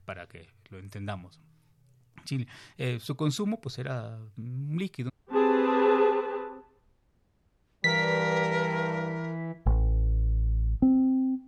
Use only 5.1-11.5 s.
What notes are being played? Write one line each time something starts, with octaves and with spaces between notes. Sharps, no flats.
C4 G4 G#4 B4 A5
G2 E3 G3 A#4 B6
A1
C4